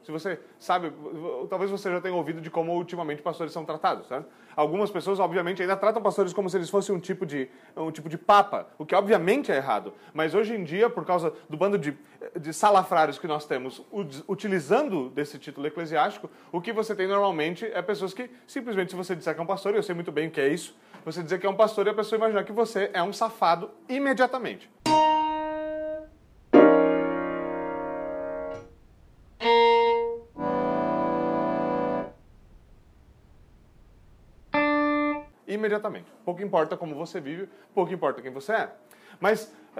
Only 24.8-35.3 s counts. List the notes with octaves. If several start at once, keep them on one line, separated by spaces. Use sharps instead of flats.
D#4 A#5
F3 C#4 D#4 F4 A#4 D5
A#3
A2 E3 G3 B3 D4 E4
D4